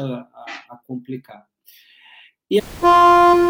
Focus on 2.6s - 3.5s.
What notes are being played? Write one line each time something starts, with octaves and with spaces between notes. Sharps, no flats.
F4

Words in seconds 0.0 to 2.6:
a, a complicar. E